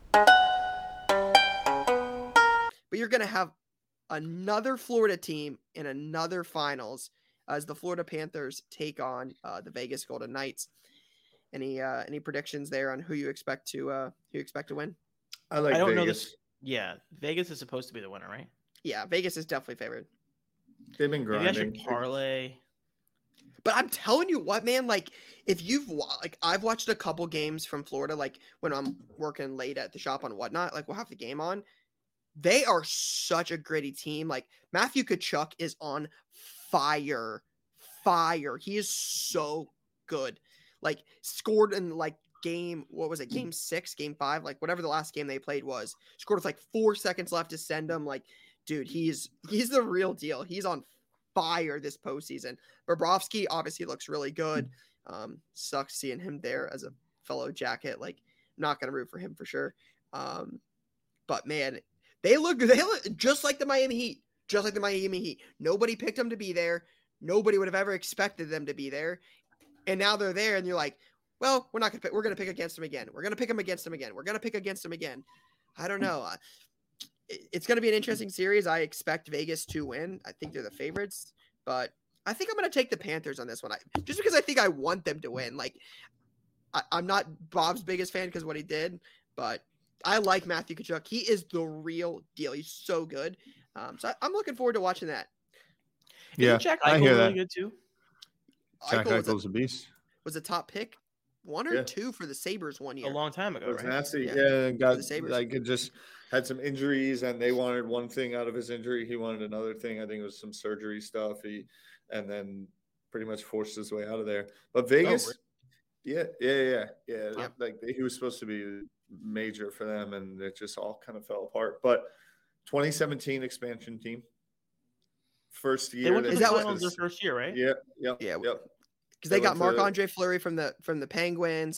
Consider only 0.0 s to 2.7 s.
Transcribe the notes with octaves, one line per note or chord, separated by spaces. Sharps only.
G#3
F#5
G3
G5
C#3
B3
A#4